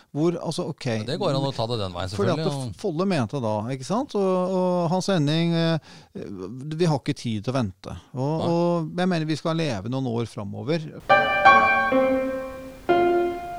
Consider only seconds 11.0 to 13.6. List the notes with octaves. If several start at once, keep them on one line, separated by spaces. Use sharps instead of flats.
D5 G5
G5 C#6
C4
F4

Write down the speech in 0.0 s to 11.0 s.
Hvor, altså, ok Ja, det går an å ta det den veien, selvfølgelig. Fordi at det Folle mente da, ikke sant? Og, og Hans Henning eh, Vi har ikke tid til å vente. Og, og jeg mener vi skal leve noen år framover.